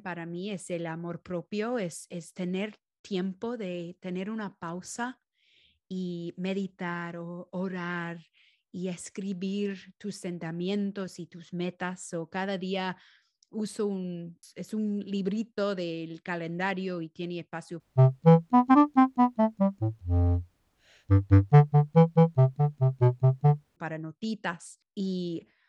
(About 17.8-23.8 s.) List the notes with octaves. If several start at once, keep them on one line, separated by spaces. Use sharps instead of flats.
C3
E3
B3
C4
D4
C4
B3
A3
G3
A2
F2
G2
G2
D3
D3
E3
E3
C3
D3
C3
B2
C3
D3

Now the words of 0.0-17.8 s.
para mí es el amor propio, es, es tener tiempo de tener una pausa y meditar o orar y escribir tus sentimientos y tus metas o cada día uso un, es un librito del calendario y tiene espacio